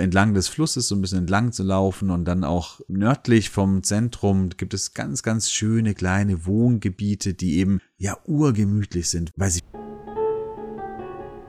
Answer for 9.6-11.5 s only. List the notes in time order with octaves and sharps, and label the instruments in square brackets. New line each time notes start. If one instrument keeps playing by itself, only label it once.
[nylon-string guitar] D2 G#4
G#4
C#3 F#3 A4
D2 G#4
G4
C#3 F#3 F#4
G#4